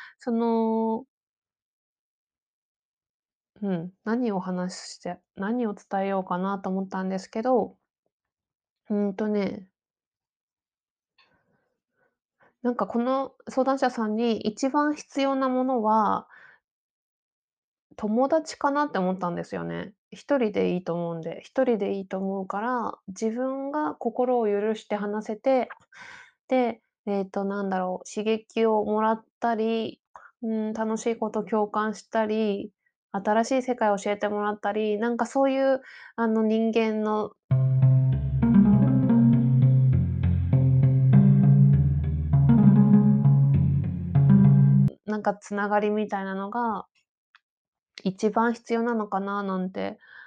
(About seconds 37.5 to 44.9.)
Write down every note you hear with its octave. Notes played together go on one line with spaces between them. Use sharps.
C3
C3
C#2
C#2 A#3
G3
G#3
C3
C#4
C4
C3
A#3
C3
C3
F2
F2
C3
C3
C#3 G3
C#3
D#2
D#2
C#3
A#3
G#3
C#3 G3
G#3
C#3 G#3
C#3
F2
F2
C#3
G3
C#3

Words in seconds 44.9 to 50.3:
なんか繋がりみたいなのが一番必要なのかななんて